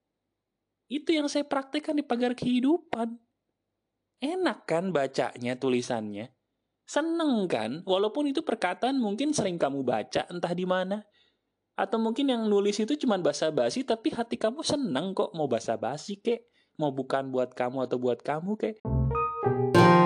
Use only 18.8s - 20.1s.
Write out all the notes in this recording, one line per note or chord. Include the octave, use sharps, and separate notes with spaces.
C#2 C3 A3
A#4 D#6
B2 G4 G#4
D#3 F3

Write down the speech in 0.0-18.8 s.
Itu yang saya praktekkan di pagar kehidupan. Enak kan bacanya tulisannya? Seneng kan? Walaupun itu perkataan mungkin sering kamu baca entah di mana. Atau mungkin yang nulis itu cuma basa-basi tapi hati kamu seneng kok mau basa-basi kek. Mau bukan buat kamu atau buat kamu kek.